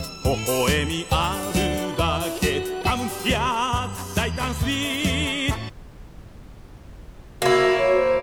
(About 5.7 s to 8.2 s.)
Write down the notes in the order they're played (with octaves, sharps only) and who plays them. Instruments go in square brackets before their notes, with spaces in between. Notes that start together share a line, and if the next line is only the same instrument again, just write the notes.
[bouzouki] A#3 E4 [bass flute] F#4
[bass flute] C#5
C5